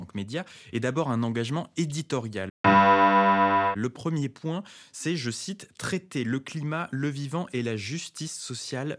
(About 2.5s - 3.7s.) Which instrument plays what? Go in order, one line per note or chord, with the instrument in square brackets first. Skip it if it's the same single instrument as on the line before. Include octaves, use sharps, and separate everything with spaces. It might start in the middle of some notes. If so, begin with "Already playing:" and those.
[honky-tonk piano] G2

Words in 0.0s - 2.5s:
que média, et d'abord un engagement éditorial.